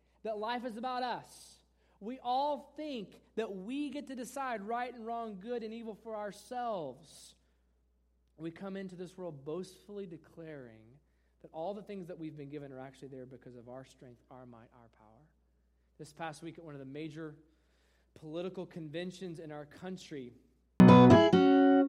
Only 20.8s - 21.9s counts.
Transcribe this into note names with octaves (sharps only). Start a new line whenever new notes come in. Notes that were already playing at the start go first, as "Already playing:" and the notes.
Already playing: B2 F#3 B3
F#4 B4
E4 G#4
C#4 F#4